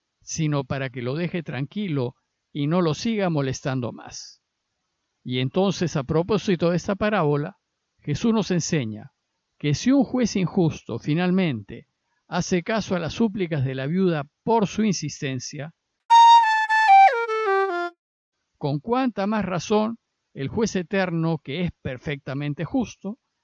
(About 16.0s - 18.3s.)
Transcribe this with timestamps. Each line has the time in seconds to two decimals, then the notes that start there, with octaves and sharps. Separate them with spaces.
16.10 A#5
16.39 A#5
16.43 A5
16.68 A5
16.88 G5
17.07 C#5
17.12 A#4
17.27 A4
17.46 G4
17.65 G4
17.69 F4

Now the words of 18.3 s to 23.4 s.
con cuánta más razón el juez eterno, que es perfectamente justo,